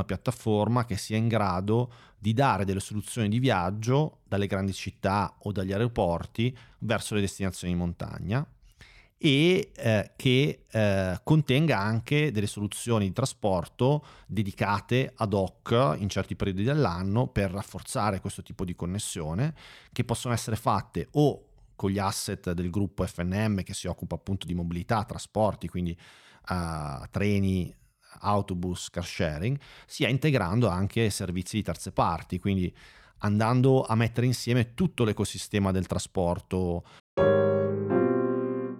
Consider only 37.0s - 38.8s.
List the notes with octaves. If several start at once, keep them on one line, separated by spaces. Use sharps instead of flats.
G#2 D#3 G3 C#5
B2 G3 C4 F4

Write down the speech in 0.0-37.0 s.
piattaforma che sia in grado di dare delle soluzioni di viaggio dalle grandi città o dagli aeroporti verso le destinazioni in montagna e eh, che eh, contenga anche delle soluzioni di trasporto dedicate ad hoc in certi periodi dell'anno per rafforzare questo tipo di connessione che possono essere fatte o con gli asset del gruppo FNM che si occupa appunto di mobilità, trasporti, quindi uh, treni, autobus, car sharing, sia integrando anche servizi di terze parti, quindi andando a mettere insieme tutto l'ecosistema del trasporto,